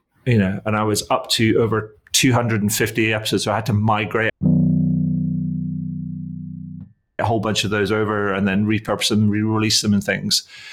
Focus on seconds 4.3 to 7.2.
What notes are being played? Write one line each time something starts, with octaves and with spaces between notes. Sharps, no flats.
F#2 D#3 F#3 B3